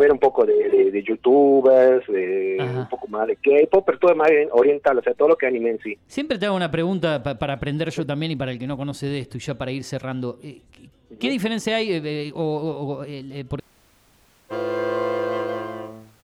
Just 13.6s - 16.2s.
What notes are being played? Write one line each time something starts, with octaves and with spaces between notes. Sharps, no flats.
A2 F4 B4 C5